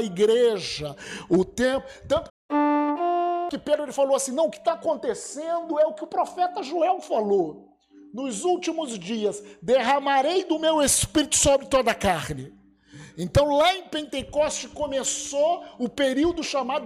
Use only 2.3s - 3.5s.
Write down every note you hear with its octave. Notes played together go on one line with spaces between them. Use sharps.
D4
F4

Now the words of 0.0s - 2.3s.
igreja, o tempo. Tanto